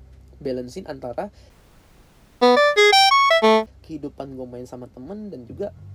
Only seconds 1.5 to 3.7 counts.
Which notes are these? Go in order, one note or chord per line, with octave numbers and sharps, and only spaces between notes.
B3
D5
G#4
G5
C#6
E5
A3